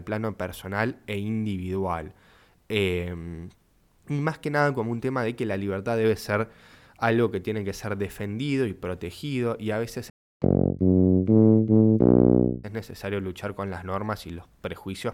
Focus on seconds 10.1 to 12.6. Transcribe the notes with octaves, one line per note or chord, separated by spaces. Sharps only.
F#1
F#2
A2
A2
B1